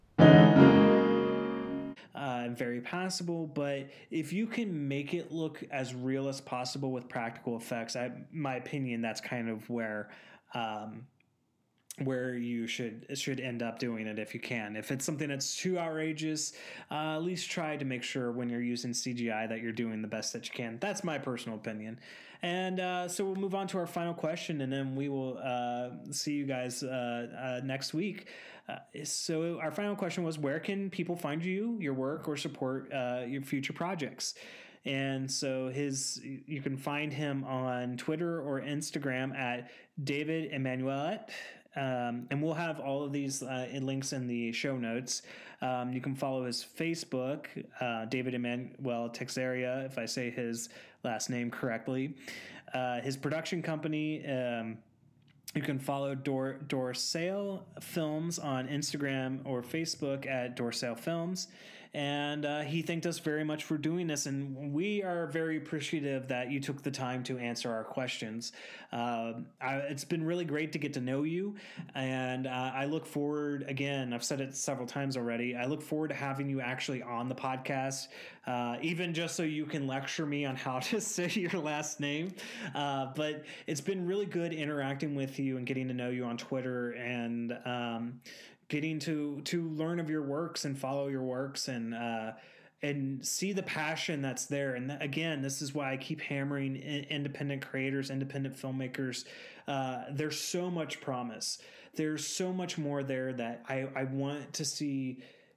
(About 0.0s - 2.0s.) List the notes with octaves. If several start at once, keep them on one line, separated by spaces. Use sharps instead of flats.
D3 E3 G#3 C#4 D#4
C#3 F#3 G#3 A#3